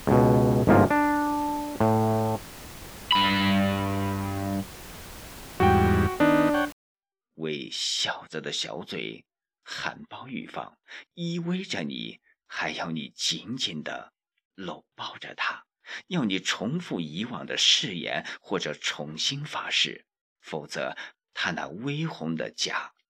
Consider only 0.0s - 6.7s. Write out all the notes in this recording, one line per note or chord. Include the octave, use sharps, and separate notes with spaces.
C#2 B2
G1 G#2 C3 F3 A#3 F4
D4
A2
G2 B5
E2 G#2 G3 F#4 G5
D#3 B3 D4 D#4
C#5 F#5 G5